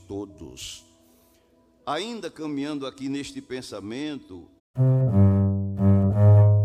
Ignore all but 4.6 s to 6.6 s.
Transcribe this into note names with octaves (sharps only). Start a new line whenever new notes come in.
C3
G2
G2
G#2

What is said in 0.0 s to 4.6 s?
todos. Ainda caminhando aqui neste pensamento,